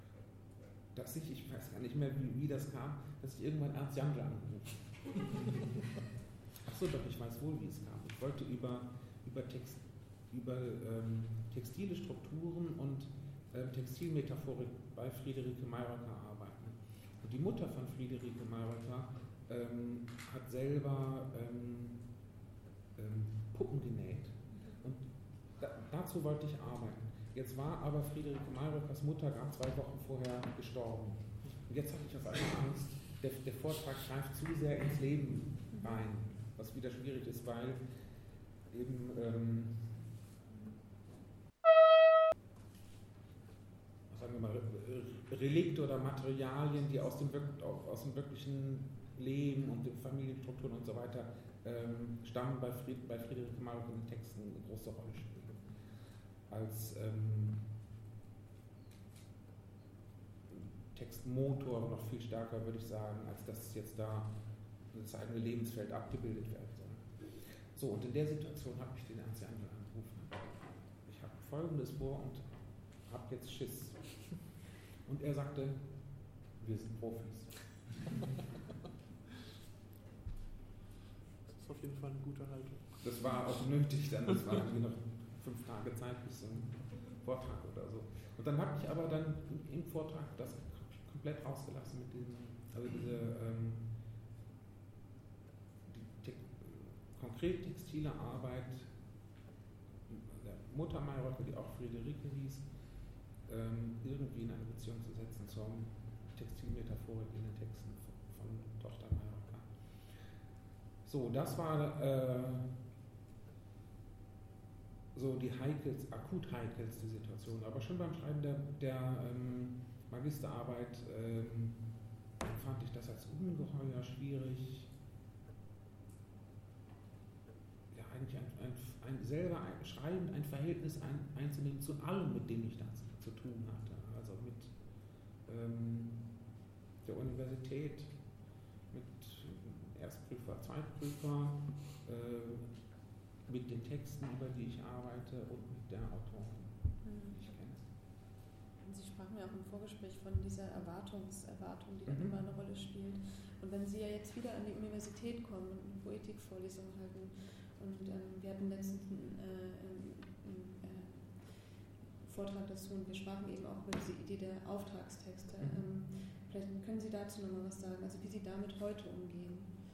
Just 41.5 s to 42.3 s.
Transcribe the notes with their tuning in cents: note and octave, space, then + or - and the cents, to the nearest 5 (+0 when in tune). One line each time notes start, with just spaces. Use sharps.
E5 -45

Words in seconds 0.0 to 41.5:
dass ich, ich weiß gar nicht mehr, wie, wie das kam, dass ich irgendwann Ernst Jandl angerufen Achso, doch, ich weiß wohl, wie es kam. Ich wollte über, über, Text, über ähm, textile Strukturen und äh, Textilmetaphorik bei Friederike Mayröcker arbeiten. Und die Mutter von Friederike Mayröcker ähm, hat selber ähm, ähm, Puppen genäht. Und da, dazu wollte ich arbeiten. Jetzt war aber Friederike Mayröckers Mutter gerade zwei Wochen vorher gestorben. Und jetzt hatte ich auf einmal Angst, der, der Vortrag greift zu sehr ins Leben rein, was wieder schwierig ist, weil eben ähm,